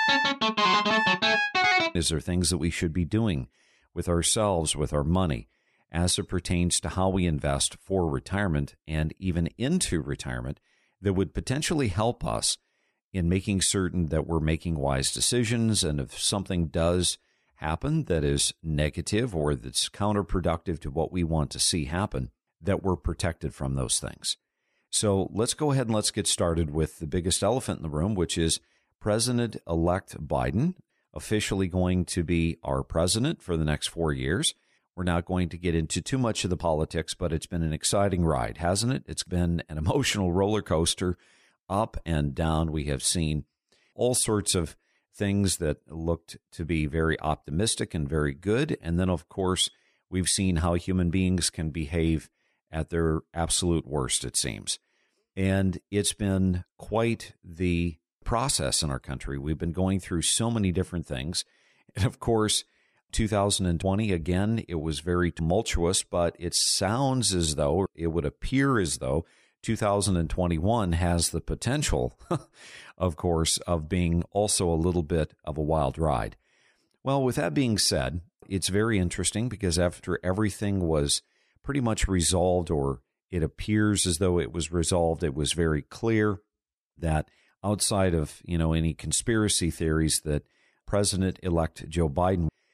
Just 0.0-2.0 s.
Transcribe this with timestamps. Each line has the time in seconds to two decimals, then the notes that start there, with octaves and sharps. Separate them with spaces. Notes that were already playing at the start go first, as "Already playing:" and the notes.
Already playing: A5
0.09 C#4
0.25 C#4
0.42 A3
0.58 G#3 C6
0.65 F#3
0.73 G#3
0.86 G#3
0.91 A3 A5
1.07 F#3
1.22 A3 G#5
1.55 F#4 F#5
1.64 G#4
1.71 F#4
1.80 E4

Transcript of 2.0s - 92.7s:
Is there things that we should be doing with ourselves, with our money, as it pertains to how we invest for retirement and even into retirement that would potentially help us in making certain that we're making wise decisions. And if something does happen that is negative or that's counterproductive to what we want to see happen, that we're protected from those things. So let's go ahead and let's get started with the biggest elephant in the room, which is President elect Biden officially going to be our president for the next four years. We're not going to get into too much of the politics, but it's been an exciting ride, hasn't it? It's been an emotional roller coaster up and down. We have seen all sorts of things that looked to be very optimistic and very good. And then, of course, we've seen how human beings can behave at their absolute worst, it seems. And it's been quite the process in our country. We've been going through so many different things. And of course, 2020, again, it was very tumultuous, but it sounds as though, it would appear as though 2021 has the potential, of course, of being also a little bit of a wild ride. Well, with that being said, it's very interesting because after everything was pretty much resolved, or it appears as though it was resolved, it was very clear that outside of, you know, any conspiracy theories that President elect Joe Biden,